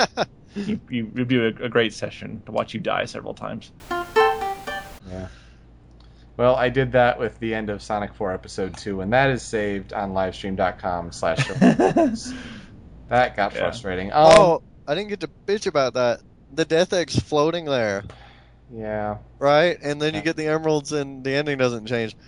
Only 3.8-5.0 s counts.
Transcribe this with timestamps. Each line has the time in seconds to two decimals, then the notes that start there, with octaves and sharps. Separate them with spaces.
3.91 F4
4.16 A4 C5 G5
4.41 G4
4.67 D5 G5